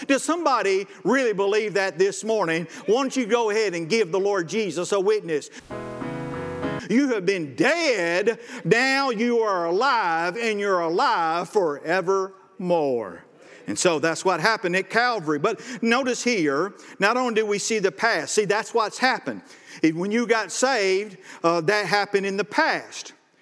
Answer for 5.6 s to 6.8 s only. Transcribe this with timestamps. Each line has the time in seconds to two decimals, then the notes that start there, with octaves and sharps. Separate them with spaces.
5.70 B2 G#3 B3 E4
6.01 C#3 E3 B3 E4
6.32 F#2 E3 B3
6.62 C#3 E3 G#3